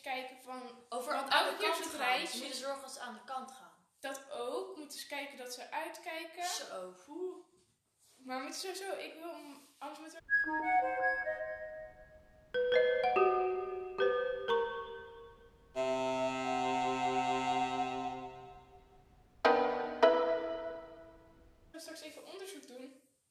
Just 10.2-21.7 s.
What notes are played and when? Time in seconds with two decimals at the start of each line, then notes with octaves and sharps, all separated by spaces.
10.29 G#6
10.46 D#4
10.61 F#5
10.81 C5
11.01 G#6
11.23 D#5
12.54 B4
12.72 B4 C5 D#5
13.04 F#5
13.16 F#4 G4
13.98 G4 B4 C5
14.48 A#4 A#5 C#6
15.76 C3 E5
16.44 F#5
19.45 D#3 B3 D4
20.03 E4 B4 E5